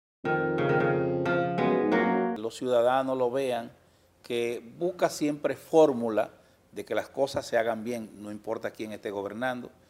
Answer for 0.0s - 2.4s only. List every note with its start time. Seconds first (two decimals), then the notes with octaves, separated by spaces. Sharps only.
0.25 F2 D#3
0.58 C#3
0.69 D#3
0.80 C#3
1.25 F3
1.58 F#2 G#3 B3
1.81 G#2
1.92 F2 F#3 A#3
2.03 F#2